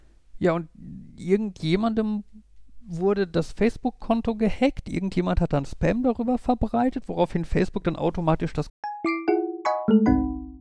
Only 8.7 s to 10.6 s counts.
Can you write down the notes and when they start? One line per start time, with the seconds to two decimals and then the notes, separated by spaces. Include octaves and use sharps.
8.84 G#5
9.05 E4 D6 C7 D7
9.28 E4 F4 G#4 F#5
9.65 D#5 F#5 G#5 B5 C#6
9.88 G#3 A3 A4
10.06 G1 C2 C4 D#4 F#5 B5